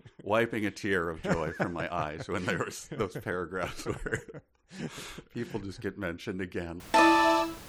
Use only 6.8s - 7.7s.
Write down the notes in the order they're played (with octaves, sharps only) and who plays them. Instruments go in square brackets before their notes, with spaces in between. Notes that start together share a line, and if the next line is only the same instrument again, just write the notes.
[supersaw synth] E4 E6 [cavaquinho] D5 D#5 A5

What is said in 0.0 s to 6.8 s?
wiping a tear of joy from my eyes when there was those paragraphs where people just get mentioned again.